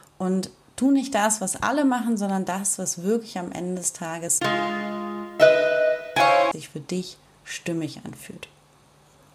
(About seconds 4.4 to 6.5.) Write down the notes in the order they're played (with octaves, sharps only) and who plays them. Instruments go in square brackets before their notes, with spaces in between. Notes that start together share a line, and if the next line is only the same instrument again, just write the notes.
[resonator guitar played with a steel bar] G#3 F4
B4 D#5 E5
[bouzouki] E4 C5 C#5 [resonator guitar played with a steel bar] F5 G#5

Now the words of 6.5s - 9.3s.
sich für dich stimmig anfühlt.